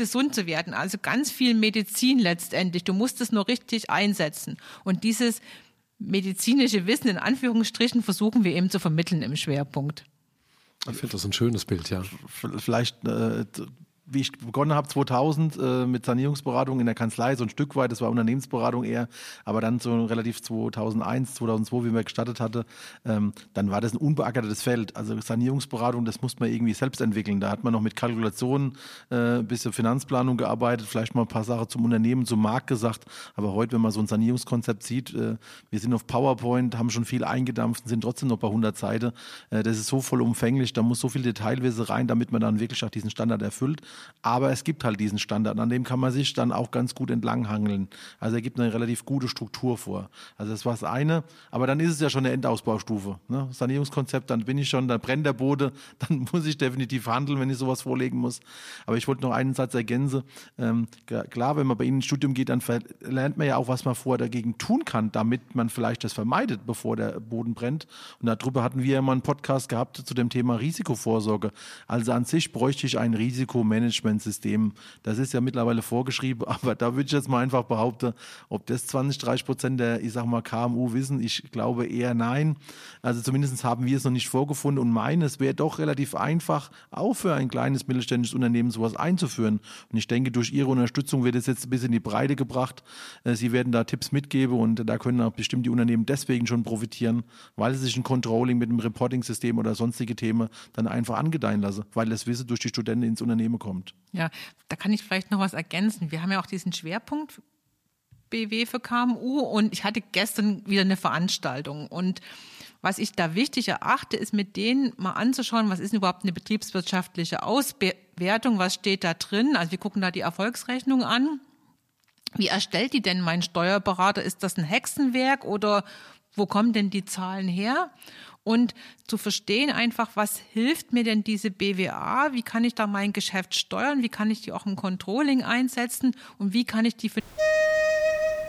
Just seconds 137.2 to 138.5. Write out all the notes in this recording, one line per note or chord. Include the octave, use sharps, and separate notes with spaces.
D#5